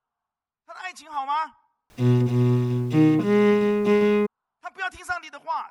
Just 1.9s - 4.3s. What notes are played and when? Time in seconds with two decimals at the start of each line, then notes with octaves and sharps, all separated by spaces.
1.99 B2
2.30 B2
2.92 D#3
3.23 G#3
3.86 G#3